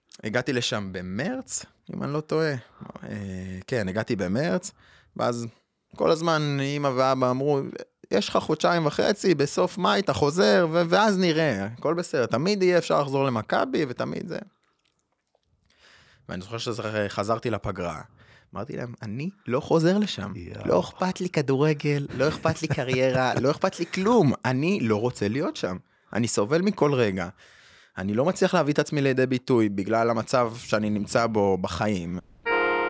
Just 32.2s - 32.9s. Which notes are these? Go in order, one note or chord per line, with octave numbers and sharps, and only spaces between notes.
G#2 F3 A#4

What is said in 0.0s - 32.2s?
הגעתי לשם במרץ אם אני לא טועה אה, כן הגעתי במרץ ואז כל הזמן אמא ואבא אמרו יש לך חודשיים וחצי בסוף מאי אתה חוזר ו- ואז נראה הכל בסדר תמיד יהיה אפשר לחזור למכבי ותמיד זה. ואני זוכר שחזרתי לפגרה. אמרתי להם, אני לא חוזר לשם. יואו. לא אכפת לי כדורגל, לא אכפת לי קריירה, לא אכפת לי כלום. אני לא רוצה להיות שם. אני סובל מכל רגע. אני לא מצליח להביא את עצמי לידי ביטוי בגלל המצב שאני נמצא בו בחיים.